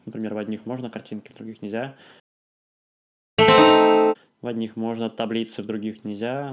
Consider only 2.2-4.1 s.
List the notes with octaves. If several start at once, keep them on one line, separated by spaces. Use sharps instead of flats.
A3
C4
D#4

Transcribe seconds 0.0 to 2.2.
Например, в одних можно картинки, в других нельзя.